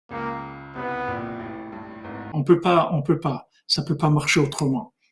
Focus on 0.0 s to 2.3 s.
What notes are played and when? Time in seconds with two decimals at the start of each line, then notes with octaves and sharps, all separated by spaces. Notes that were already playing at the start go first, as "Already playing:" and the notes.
0.10 C#2 C#3 A#3
0.75 C2 C3 B3
1.08 A#1 A#2
1.39 A1 A2
1.72 G2
2.04 G#1 G#2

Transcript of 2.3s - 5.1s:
On peut pas, on peut pas, ça peut pas marcher autrement.